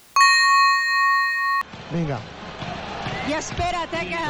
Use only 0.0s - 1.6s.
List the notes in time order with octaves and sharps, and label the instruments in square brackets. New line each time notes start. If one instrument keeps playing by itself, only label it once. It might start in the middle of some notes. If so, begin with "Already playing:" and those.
[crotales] C#6 A#6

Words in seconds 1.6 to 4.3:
vinga. I espera't, eh, que...